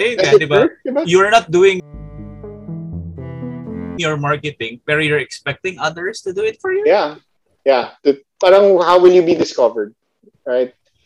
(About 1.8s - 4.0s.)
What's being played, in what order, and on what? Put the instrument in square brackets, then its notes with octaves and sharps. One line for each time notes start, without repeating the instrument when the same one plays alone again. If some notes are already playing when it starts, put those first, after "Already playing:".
Already playing: [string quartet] D3
[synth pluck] G#1
G#2
G#3
E3
F2
[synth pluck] C3 [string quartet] E3
[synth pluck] B3
[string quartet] F2 [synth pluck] A3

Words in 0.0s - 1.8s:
yun does nga, it di ba? work? Diba? You're not doing